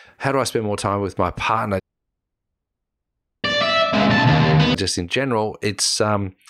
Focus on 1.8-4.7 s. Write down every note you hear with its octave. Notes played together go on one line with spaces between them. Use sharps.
D5
E5
C#3 G#3
B1 A5
D#2
B3